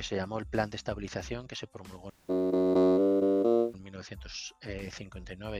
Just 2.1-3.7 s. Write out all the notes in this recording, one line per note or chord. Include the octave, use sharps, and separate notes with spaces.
F#2
F#2
F#2
G2
G2
A#2